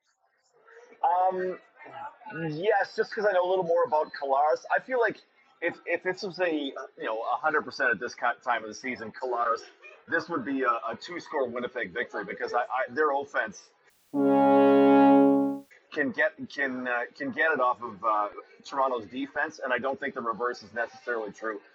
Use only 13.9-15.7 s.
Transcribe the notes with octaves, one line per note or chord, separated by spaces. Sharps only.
C#3 G#3 C#4